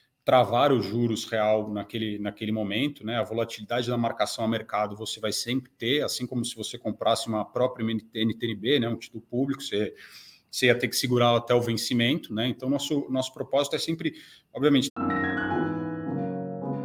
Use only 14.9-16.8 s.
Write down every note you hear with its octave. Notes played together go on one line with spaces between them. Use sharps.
F#2 D#3 A#3 E6
A#6
G#6
F#6
G#2 E3 G#3 B3 G#5
C#3 F#3 A#3 C#4
C#3 G#3 B3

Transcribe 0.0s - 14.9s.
travar os juros real naquele, naquele momento, né? A volatilidade da marcação a mercado você vai sempre ter, assim como se você comprasse uma própria NTNB, né? Um título público, você você ia ter que segurá-lo até o vencimento, né? Então, nosso, nosso propósito é sempre, obviamente,